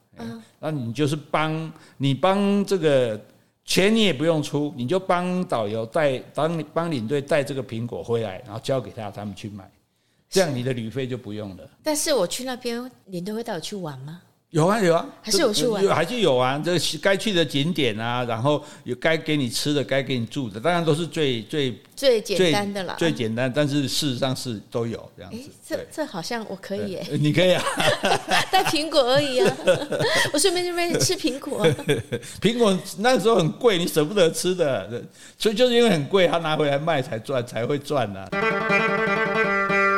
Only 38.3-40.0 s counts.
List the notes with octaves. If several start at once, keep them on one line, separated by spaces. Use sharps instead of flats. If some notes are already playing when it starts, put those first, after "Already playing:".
G3
A3
G3
A3
G3
A3
G3
A3
G3
A3
G3
A3
G3
G3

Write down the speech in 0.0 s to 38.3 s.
嗯，那你就是帮你帮这个钱你也不用出，你就帮导游带帮帮领队带这个苹果回来，然后交给他，他们去买，这样你的旅费就不用了。但是我去那边，领队会带我去玩吗？有啊有啊，还是有去玩，还是有啊。这该去的景点啊，然后有该给你吃的，该给你住的，当然都是最最最简单的啦。最简单，但是事实上是都有这样子。这这好像我可以耶，你可以啊，带苹果而已啊，我顺便顺便吃苹果。苹果那时候很贵，你舍不得吃的，所以就是因为很贵，他拿回来卖才赚，才会赚呐。